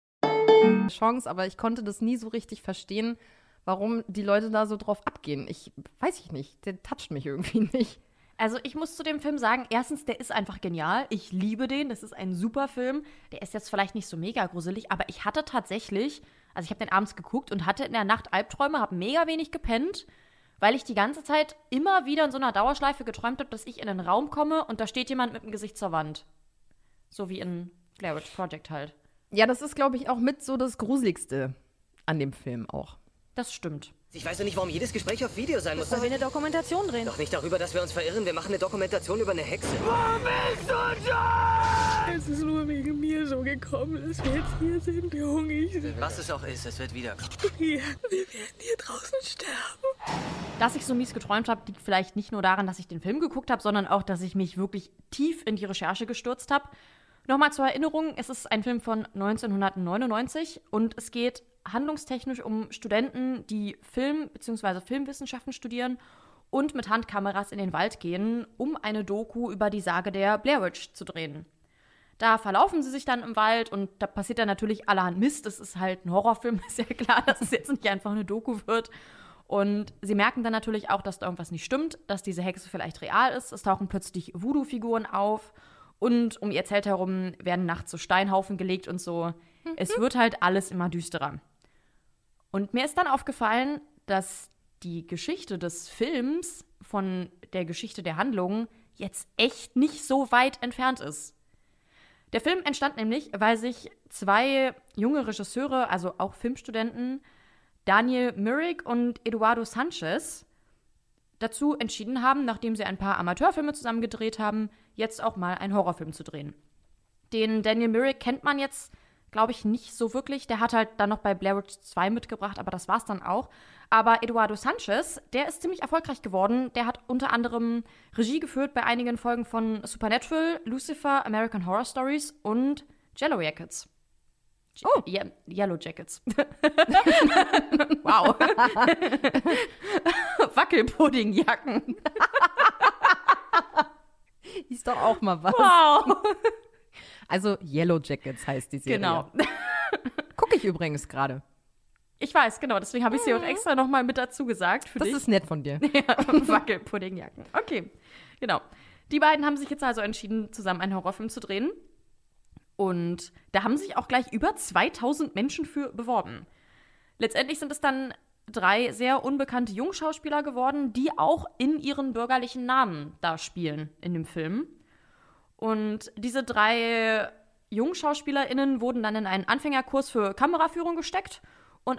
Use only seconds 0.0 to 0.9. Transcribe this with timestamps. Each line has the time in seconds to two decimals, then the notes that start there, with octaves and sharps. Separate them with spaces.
0.23 D#3 A4
0.48 A4
0.61 G3 A#3 D#4 G4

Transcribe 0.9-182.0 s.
Chance, aber ich konnte das nie so richtig verstehen, warum die Leute da so drauf abgehen. Ich weiß ich nicht, der toucht mich irgendwie nicht. Also ich muss zu dem Film sagen, erstens, der ist einfach genial. Ich liebe den. Das ist ein super Film. Der ist jetzt vielleicht nicht so mega gruselig, aber ich hatte tatsächlich, also ich habe den abends geguckt und hatte in der Nacht Albträume, habe mega wenig gepennt, weil ich die ganze Zeit immer wieder in so einer Dauerschleife geträumt habe, dass ich in einen Raum komme und da steht jemand mit dem Gesicht zur Wand. So wie in Blair Witch Project halt. Ja, das ist, glaube ich, auch mit so das Gruseligste an dem Film auch. Das stimmt. Ich weiß doch nicht, warum jedes Gespräch auf Video sein muss. Weil wir eine Dokumentation drehen. Doch nicht darüber, dass wir uns verirren. Wir machen eine Dokumentation über eine Hexe. Wo bist du da? Es ist nur wegen mir so gekommen, dass wir jetzt hier sind, Junge. Ich Was es auch ist, es wird wiederkommen. Hier, wir werden hier draußen sterben. Dass ich so mies geträumt habe, liegt vielleicht nicht nur daran, dass ich den Film geguckt habe, sondern auch, dass ich mich wirklich tief in die Recherche gestürzt habe. Nochmal zur Erinnerung, es ist ein Film von 1999 und es geht handlungstechnisch um Studenten, die Film bzw. Filmwissenschaften studieren und mit Handkameras in den Wald gehen, um eine Doku über die Sage der Blair Witch zu drehen. Da verlaufen sie sich dann im Wald und da passiert dann natürlich allerhand Mist. Es ist halt ein Horrorfilm, ist ja klar, dass es jetzt nicht einfach eine Doku wird. Und sie merken dann natürlich auch, dass da irgendwas nicht stimmt, dass diese Hexe vielleicht real ist. Es tauchen plötzlich Voodoo-Figuren auf und um ihr Zelt herum werden nachts so Steinhaufen gelegt und so. Es wird halt alles immer düsterer. Und mir ist dann aufgefallen, dass die Geschichte des Films von der Geschichte der Handlung jetzt echt nicht so weit entfernt ist. Der Film entstand nämlich, weil sich zwei junge Regisseure, also auch Filmstudenten, Daniel Myrick und Eduardo Sanchez, dazu entschieden haben, nachdem sie ein paar Amateurfilme zusammen gedreht haben, jetzt auch mal einen Horrorfilm zu drehen. Den Daniel Myrick kennt man jetzt glaube ich, nicht so wirklich. Der hat halt dann noch bei Blair Witch 2 mitgebracht, aber das war's dann auch. Aber Eduardo Sanchez, der ist ziemlich erfolgreich geworden. Der hat unter anderem Regie geführt bei einigen Folgen von Supernatural, Lucifer, American Horror Stories und Jello Jackets. Oh, Ye Yellow Jackets. wow. Wackelpuddingjacken. Ist doch auch mal was. Wow. Also Yellow Jackets heißt die Serie. Genau. Gucke ich übrigens gerade. Ich weiß, genau. Deswegen habe ich sie auch extra noch mal mit dazu gesagt. Für das dich. ist nett von dir. ja, Wackelpuddingjacken. Okay, genau. Die beiden haben sich jetzt also entschieden, zusammen einen Horrorfilm zu drehen. Und da haben sich auch gleich über 2000 Menschen für beworben. Letztendlich sind es dann drei sehr unbekannte Jungschauspieler geworden, die auch in ihren bürgerlichen Namen da spielen in dem Film. Und diese drei JungschauspielerInnen wurden dann in einen Anfängerkurs für Kameraführung gesteckt und